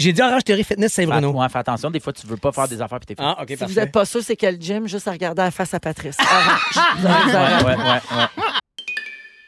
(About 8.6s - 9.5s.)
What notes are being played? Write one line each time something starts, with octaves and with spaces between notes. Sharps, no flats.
G7
D#7
A6
D7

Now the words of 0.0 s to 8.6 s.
J'ai dit Orange Theory Fitness Fais, Saint-Bruno. ouais, fais attention, des fois, tu veux pas faire des affaires puis t'es fait. Ah, OK, Si parfait. vous n'êtes pas sûr, c'est quel gym, juste à regarder la face à Patrice. Orange. Ouais, ouais, ouais, ouais.